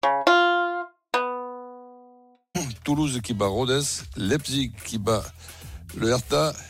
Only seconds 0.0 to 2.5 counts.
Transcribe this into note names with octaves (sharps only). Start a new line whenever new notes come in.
C#3
F4
B3